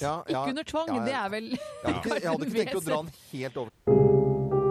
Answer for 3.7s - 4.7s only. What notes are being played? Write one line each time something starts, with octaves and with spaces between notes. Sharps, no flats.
C#2 C3 G3 G#4
G4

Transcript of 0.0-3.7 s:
Ja, ja. ikke under tvang. Ja, ja. Det er vel jeg hadde, ikke, jeg hadde ikke tenkt å dra den helt over